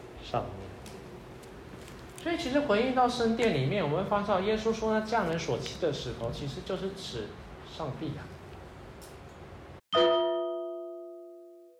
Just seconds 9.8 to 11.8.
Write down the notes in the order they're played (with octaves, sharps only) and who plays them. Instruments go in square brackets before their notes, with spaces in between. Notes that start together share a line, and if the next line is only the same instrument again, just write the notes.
[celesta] F4 B4 E5 D#6 G7